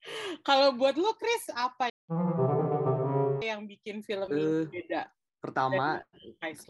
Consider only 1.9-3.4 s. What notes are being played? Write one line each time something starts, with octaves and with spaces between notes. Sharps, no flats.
E3
F3
E3
C3
D3
D#3
D3
C3
C#3